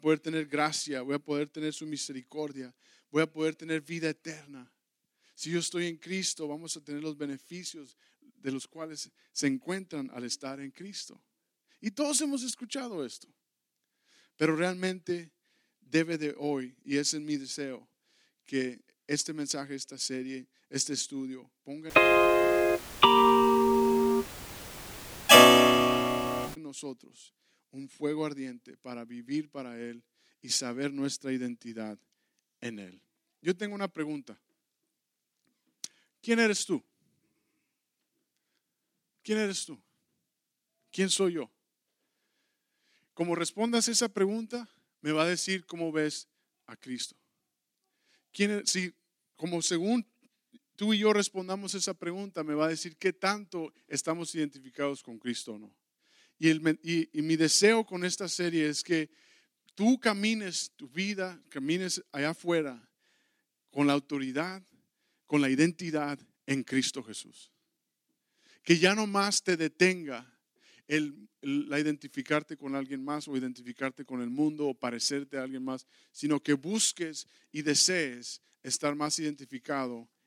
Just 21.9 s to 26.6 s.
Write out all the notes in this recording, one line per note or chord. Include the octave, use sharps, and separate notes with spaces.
F4 G#4 C5 D#5
A#3 G4 A#5 B5 D6
B2 C#4 D#4 D5 E5 G#5